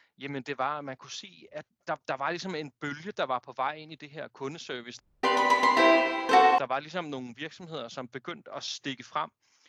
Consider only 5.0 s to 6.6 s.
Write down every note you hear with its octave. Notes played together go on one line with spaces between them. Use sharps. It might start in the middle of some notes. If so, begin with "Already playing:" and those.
G4 B4 D5 C6
B5
B5
C6
E4 G4 C5
F#4 A4 C5